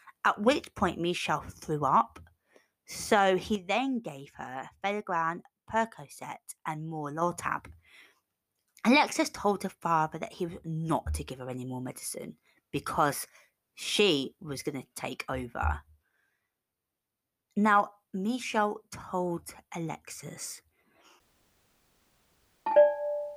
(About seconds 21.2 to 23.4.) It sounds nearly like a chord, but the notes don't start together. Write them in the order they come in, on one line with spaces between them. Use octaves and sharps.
A5 G#5 D5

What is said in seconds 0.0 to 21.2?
at which point Michelle threw up. So he then gave her Phenergan, Percocet, and more Lortab. Alexis told her father that he was not to give her any more medicine because she was going to take over. Now, Michelle told Alexis,